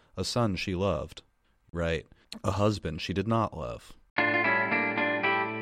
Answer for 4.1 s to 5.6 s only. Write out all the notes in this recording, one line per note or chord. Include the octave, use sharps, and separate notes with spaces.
A2 D4 F4
F4
G3 C#4 E4
A2 A#3 D4
G3 D4 F4
A2 E4 G4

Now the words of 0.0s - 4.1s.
a son she loved. Right, a husband she did not love.